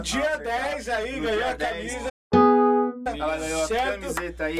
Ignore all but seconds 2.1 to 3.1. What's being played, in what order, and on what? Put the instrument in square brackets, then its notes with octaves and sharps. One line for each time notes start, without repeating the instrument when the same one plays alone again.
[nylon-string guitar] B3 [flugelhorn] G#4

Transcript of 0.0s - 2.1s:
O dia a acertar. 10 aí, No ganhou a 10, camisa.